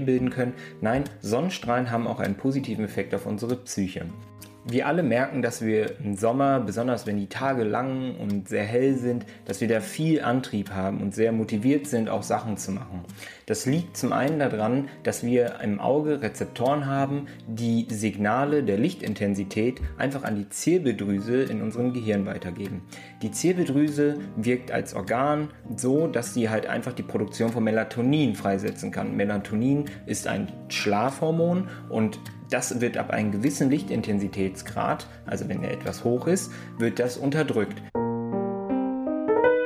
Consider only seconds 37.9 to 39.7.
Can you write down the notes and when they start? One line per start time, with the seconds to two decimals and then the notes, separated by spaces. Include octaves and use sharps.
37.95 A#2 A#4
38.32 G3
38.69 C4
39.07 D#4
39.28 A4
39.36 A#4
39.44 B4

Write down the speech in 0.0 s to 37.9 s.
bilden können, nein, Sonnenstrahlen haben auch einen positiven Effekt auf unsere Psyche. Wir alle merken, dass wir im Sommer, besonders wenn die Tage lang und sehr hell sind, dass wir da viel Antrieb haben und sehr motiviert sind, auch Sachen zu machen. Das liegt zum einen daran, dass wir im Auge Rezeptoren haben, die Signale der Lichtintensität einfach an die Zirbeldrüse in unserem Gehirn weitergeben. Die Zirbeldrüse wirkt als Organ so, dass sie halt einfach die Produktion von Melatonin freisetzen kann. Melatonin ist ein Schlafhormon und das wird ab einem gewissen Lichtintensitätsgrad, also wenn er etwas hoch ist, wird das unterdrückt.